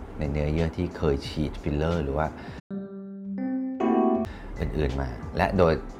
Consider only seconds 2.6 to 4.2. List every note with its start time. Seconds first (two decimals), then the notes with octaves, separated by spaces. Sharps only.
2.71 G3
3.38 C4
3.80 A3 A#3 C4 E4 F#4 G4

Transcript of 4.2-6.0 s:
อื่นๆมา และโดย